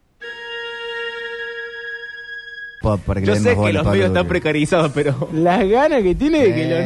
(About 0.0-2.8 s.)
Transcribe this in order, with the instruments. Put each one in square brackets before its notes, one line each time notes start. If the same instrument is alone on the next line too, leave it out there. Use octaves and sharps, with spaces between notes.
[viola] A#4 [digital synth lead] G#6